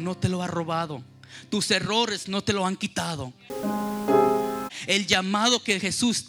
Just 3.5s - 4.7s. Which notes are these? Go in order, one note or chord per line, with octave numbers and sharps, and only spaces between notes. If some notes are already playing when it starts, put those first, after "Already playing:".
Already playing: C4 G#4
G#3
C3 G#4